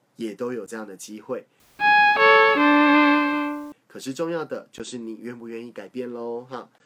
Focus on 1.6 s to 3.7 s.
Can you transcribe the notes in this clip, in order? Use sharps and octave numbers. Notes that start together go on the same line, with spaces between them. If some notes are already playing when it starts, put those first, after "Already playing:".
G#5
A4 C#5
D4 C5